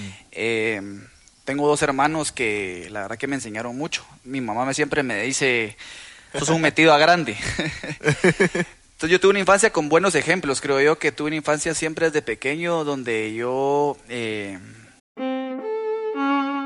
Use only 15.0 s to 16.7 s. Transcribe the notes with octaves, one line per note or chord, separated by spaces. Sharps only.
C4
A4
C#4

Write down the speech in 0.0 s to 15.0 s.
Eh, tengo dos hermanos que la verdad que me enseñaron mucho. Mi mamá me siempre me dice, sos un metido a grande. Entonces yo tuve una infancia con buenos ejemplos, creo yo que tuve una infancia siempre desde pequeño donde yo eh,